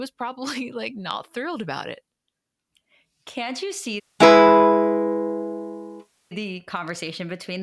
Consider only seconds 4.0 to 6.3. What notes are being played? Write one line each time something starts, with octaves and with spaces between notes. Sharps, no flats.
G#3 E4 B4